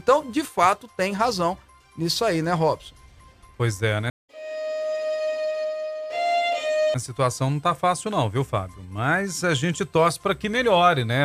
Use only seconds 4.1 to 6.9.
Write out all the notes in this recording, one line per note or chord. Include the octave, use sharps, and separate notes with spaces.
D#5
F5
D#5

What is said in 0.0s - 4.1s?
Então, de fato, tem razão nisso aí, né, Robson? Pois é, né?